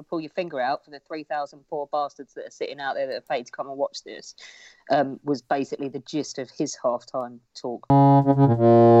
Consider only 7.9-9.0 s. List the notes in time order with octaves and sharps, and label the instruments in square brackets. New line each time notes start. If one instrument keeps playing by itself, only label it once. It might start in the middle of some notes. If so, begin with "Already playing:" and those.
Already playing: [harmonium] C#3
C#3
C#3
A#2
A#2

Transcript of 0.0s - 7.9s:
to pull your finger out for the 3,000 poor bastards that are sitting out there that are paid to come and watch this? Um, was basically the gist of his halftime talk.